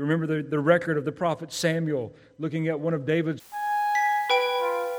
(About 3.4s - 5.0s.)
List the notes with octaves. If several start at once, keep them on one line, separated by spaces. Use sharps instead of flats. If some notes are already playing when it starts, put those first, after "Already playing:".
G#5
B6
B4 G5 B5 D7
F4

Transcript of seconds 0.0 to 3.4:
remember the, the record of the prophet Samuel looking at one of David's